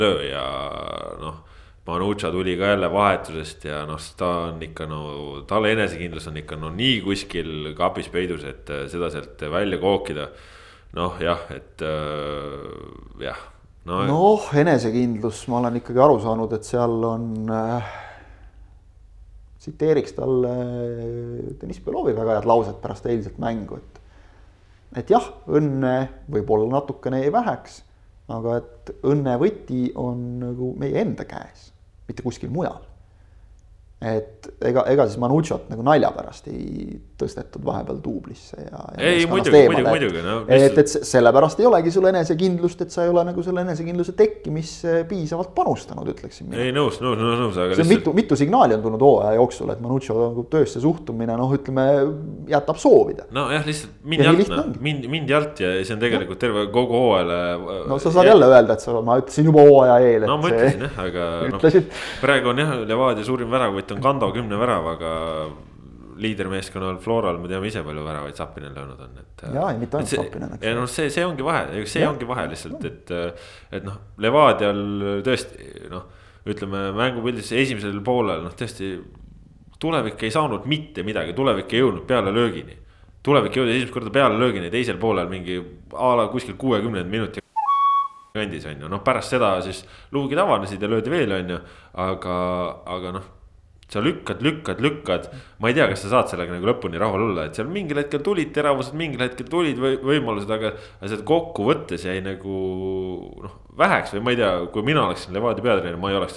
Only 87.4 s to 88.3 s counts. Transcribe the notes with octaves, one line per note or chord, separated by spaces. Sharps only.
A5
G#5
C#6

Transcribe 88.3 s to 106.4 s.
kandis on ju, noh pärast seda siis luugid avanesid ja löödi veel, on ju. aga, aga noh sa lükkad, lükkad, lükkad, ma ei tea, kas sa saad sellega nagu lõpuni rahul olla, et seal mingil hetkel tulid teravused, mingil hetkel tulid või võimalused, aga. aga sealt kokkuvõttes jäi nagu noh, väheks või ma ei tea, kui mina oleksin Levadia peatreener, ma ei oleks